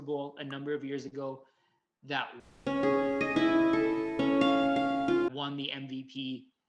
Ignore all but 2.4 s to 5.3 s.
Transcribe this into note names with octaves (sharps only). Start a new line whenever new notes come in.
C#4
G#4
D#5
E4
A4
C#4
F5
F5
F4